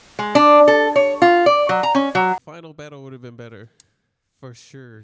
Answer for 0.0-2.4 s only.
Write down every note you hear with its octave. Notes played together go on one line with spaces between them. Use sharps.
G#3
D4
A4
C#5
F4
D5
F#3
A#5
C#4
F#3